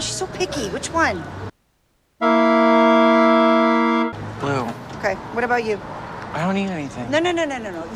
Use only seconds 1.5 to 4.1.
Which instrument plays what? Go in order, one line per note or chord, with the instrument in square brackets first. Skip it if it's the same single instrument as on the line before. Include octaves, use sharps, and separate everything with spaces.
[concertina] A#3 E4 E5 F5